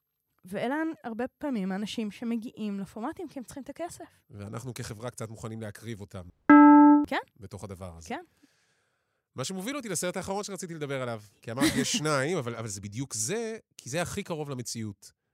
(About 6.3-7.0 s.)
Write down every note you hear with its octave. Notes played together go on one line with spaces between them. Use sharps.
D4